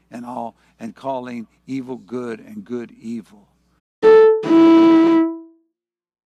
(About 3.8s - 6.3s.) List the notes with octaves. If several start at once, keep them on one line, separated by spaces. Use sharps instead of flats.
A4
E4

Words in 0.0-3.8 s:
and all and calling evil good and good evil.